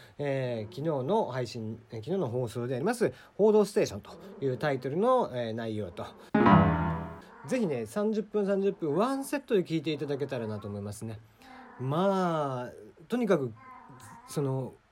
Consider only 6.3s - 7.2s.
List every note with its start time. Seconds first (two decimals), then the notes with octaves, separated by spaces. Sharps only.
6.34 G#3
6.40 A#2
6.46 G2
6.51 E2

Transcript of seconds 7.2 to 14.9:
ぜひね30分30分ワンセットで聞いていただけたらなと思いますね。まあとにかくその